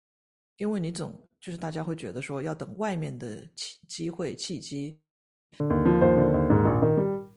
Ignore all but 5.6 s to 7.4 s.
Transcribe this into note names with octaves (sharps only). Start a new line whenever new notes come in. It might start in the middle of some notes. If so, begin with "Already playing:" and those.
Already playing: D3
D#2
F3
D#2 C5
D3
D#2
G#2
A#1
D#3
G3